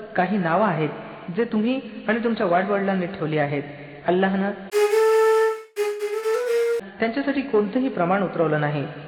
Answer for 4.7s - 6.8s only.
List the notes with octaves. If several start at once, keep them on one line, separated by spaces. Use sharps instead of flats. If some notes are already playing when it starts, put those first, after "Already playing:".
G#4
A4
G#4
G#4
A4
A4
B4
A#4